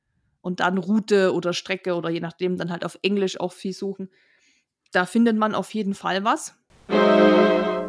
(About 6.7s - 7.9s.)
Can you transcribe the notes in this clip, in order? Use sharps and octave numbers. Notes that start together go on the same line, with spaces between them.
F#3 G#3 D#4 C5 E5 C6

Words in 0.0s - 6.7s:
Und dann Route oder Strecke oder je nachdem dann halt auf Englisch auch viel suchen. Da findet man auf jeden Fall was.